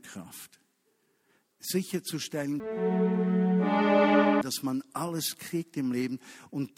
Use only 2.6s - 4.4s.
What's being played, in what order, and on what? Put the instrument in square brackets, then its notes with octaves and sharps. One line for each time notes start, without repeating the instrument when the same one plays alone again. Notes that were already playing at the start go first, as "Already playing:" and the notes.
Already playing: [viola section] A3
[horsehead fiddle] F#3
F#3
[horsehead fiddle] G#3 [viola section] D4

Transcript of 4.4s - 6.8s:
dass man alles kriegt im Leben und